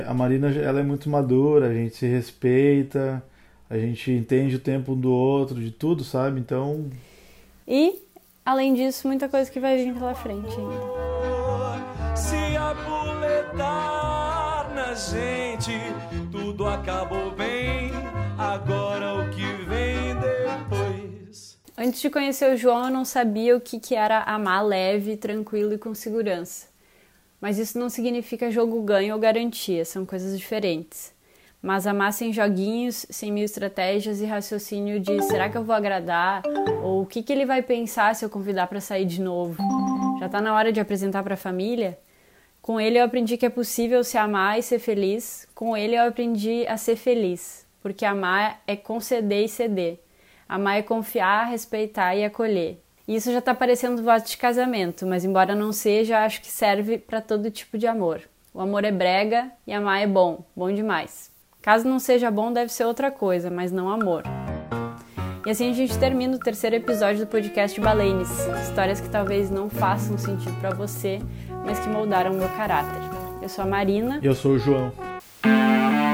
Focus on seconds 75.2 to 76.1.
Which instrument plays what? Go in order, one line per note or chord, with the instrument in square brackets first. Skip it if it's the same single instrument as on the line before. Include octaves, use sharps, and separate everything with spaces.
[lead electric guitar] C3 [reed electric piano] A3
[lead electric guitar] D3